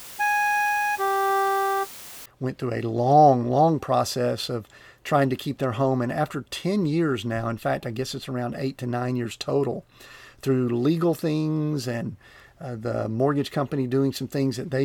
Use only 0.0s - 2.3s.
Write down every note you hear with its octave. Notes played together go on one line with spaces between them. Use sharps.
G#5
G4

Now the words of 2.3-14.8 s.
went through a long long process of trying to keep their home. And after 10 years now in fact i guess it's around 8 to 9 years total through legal things and uh, the mortgage company doing some things that they